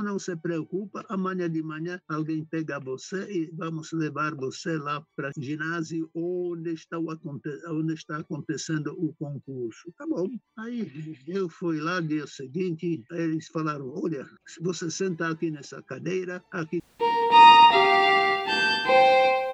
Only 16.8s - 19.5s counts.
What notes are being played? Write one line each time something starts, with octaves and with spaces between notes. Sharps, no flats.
A#4
A#5 D#6
G4 F5
A5 G6
C5 G5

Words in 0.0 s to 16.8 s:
não se preocupa, amanhã de manhã alguém pega você e vamos levar você lá para ginásio onde está, onde está acontecendo o concurso. Tá bom. Aí eu fui lá dia seguinte, eles falaram: olha, se você sentar aqui nessa cadeira, aqui